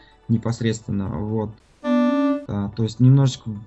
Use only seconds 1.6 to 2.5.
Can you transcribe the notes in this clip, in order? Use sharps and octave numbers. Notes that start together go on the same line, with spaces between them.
B3 D4
C#4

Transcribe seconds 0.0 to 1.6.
непосредственно. Вот.